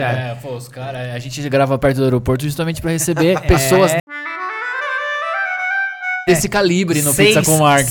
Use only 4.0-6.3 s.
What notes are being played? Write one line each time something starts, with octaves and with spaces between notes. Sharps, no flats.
D4
E4
F#4
A4
B4
C5
D5
C5
D5
E5
G5
F#5
F#5
G5
F#5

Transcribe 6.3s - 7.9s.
desse calibre no Seis- Pizza com Marketing.